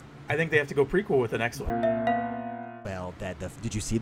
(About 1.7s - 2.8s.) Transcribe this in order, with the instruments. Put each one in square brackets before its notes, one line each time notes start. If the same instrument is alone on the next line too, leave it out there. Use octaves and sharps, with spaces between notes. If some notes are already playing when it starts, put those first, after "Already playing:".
Already playing: [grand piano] C2 A#2 [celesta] F5
[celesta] E5
[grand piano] B3 [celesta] F5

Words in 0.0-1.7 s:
I think they have to go prequel with the next one.